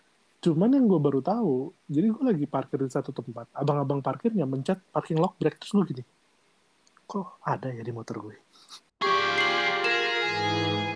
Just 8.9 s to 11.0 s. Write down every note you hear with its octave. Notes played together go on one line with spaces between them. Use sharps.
F4 G4 G#4 D5 C#6
C7 F#7
G#4 A#4 E7
G#2 E3 G#5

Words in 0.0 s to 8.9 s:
Cuman yang gue baru tahu, jadi gue lagi parkir di satu tempat. Abang-abang parkirnya mencet parking lock brake terus gue gini, kok ada ya di motor gue?